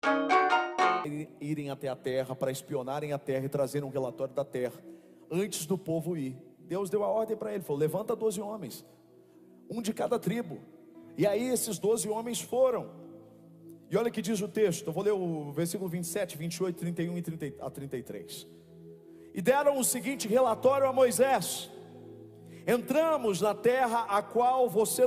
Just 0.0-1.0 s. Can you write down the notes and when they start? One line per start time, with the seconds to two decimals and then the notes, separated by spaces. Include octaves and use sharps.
0.03 D#3 C#4 D#5
0.29 D3 F#4 F#5 G5
0.50 F4 D#5 F#5 A#5
0.78 F3 G#3 A3 F#4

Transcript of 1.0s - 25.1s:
irem até a terra, para espionarem a terra e trazerem um relatório da terra, antes do povo ir. Deus deu a ordem para ele, falou: levanta 12 homens, um de cada tribo. E aí esses 12 homens foram. E olha que diz o texto, eu vou ler o versículo 27, 28, 31 e 30, a 33. E deram o seguinte relatório a Moisés: Entramos na terra a qual você